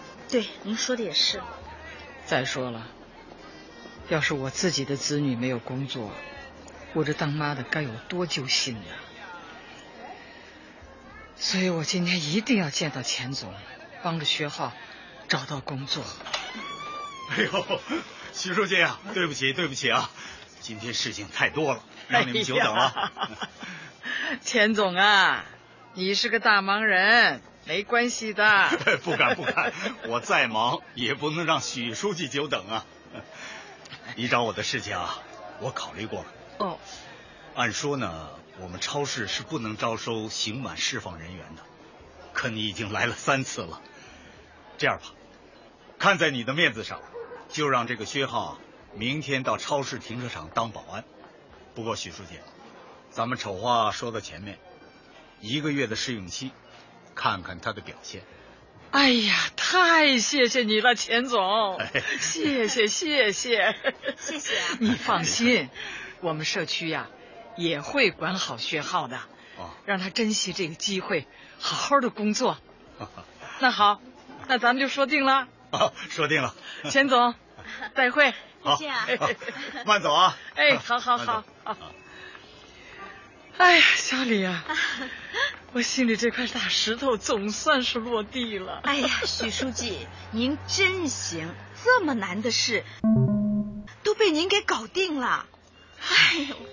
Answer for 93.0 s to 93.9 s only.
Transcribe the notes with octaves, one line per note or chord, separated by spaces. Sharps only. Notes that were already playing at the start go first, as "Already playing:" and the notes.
A3
C3
G#3